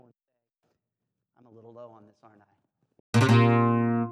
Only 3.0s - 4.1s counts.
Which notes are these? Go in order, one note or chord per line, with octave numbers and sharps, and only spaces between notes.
A#2
C3
A#2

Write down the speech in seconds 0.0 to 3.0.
and say, I'm a little low on this, aren't I?